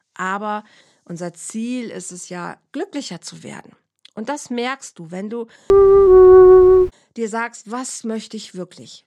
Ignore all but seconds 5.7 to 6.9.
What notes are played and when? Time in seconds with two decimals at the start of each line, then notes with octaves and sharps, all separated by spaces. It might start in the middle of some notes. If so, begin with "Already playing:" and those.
Already playing: G4
6.07 F#4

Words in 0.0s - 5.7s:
Aber unser Ziel ist es ja, glücklicher zu werden. Und das merkst du, wenn du